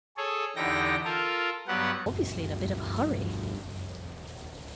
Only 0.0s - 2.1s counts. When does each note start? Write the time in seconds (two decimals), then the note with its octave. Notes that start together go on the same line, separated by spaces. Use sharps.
0.17 G#4 A4 C#5
0.56 E2 D3 D#4 G4 G5 A#6
1.05 F4 A4 A#4
1.67 G2 F#3 B3 G4 F#5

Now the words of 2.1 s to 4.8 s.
obviously in a bit of a hurry.